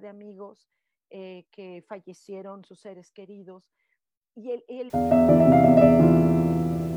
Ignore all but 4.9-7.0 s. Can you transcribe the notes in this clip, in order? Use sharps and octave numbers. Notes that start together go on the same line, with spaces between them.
E2 F5
E2 E5
E3 D5
E5
C3
F5
E2 E5
E5
E2 D5
E3 F4